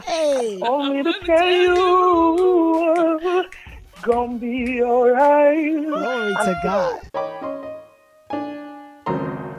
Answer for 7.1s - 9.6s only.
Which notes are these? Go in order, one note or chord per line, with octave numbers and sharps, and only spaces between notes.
C#5 D#5 G5 B5 D6
C#4 D#5 C6
D#5
D4 G#5
G#1 C#2 F#2 C4 A#5 C6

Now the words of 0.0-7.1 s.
Hey. Only to tell you, gonna be alright. Glory to God.